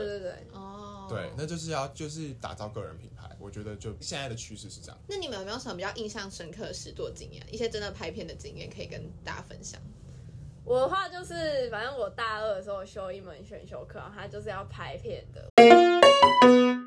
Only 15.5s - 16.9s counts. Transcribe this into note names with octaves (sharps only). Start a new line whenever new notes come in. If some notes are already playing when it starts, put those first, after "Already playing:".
A#3
F4
C#5
B5
B3